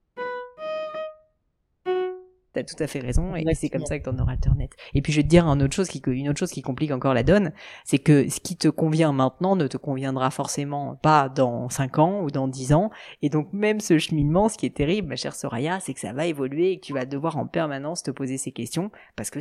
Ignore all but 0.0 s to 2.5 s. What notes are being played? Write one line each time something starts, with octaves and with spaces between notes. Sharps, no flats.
B4
D#5
F#4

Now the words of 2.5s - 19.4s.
T'as tout à fait raison et c'est comme ça que t'en auras Internet. Et puis je vais te dire une autre chose qui une autre chose qui complique encore la donne, c'est que ce qui te convient maintenant ne te conviendra forcément pas dans 5 ans ou dans 10 ans. Et donc même ce cheminement, ce qui est terrible, ma chère Soraya, c'est que ça va évoluer et que tu vas devoir en permanence te poser ces questions parce que